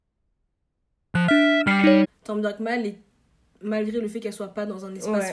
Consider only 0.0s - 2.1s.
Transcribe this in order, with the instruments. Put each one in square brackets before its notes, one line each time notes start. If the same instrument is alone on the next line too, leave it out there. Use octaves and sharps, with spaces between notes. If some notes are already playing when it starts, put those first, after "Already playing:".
[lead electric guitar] F3 [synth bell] F#6
[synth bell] D4 F6 [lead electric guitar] E5
[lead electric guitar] G3 [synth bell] F6 C7 C#7
[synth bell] D#4 C#5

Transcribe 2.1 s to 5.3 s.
tant bien que mal, et malgré le fait qu'elle soit pas dans un espace Ouais.